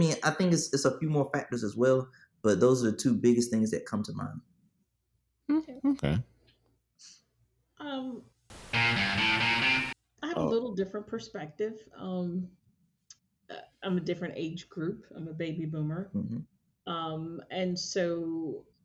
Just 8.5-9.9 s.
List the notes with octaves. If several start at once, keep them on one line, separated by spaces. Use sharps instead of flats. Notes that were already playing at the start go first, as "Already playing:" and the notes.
A#2
G2
A2
A#2
C3